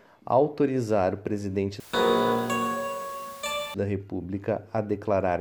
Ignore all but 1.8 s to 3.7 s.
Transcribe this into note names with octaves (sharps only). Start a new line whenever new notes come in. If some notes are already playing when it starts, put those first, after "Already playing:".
A#1 F#3 B3
C#5
D5 A5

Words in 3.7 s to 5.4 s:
da República a declarar